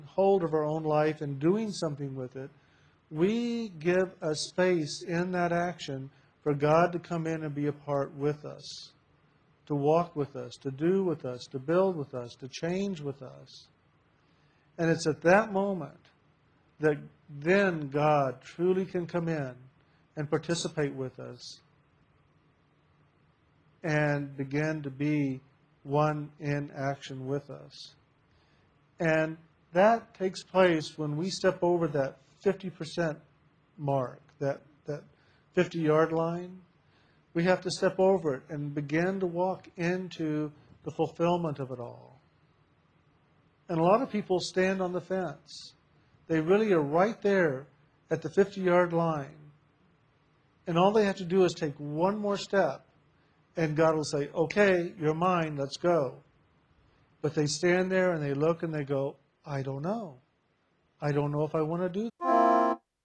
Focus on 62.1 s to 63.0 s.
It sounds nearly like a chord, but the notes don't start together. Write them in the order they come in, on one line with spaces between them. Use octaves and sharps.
F4 C4 E4 A#3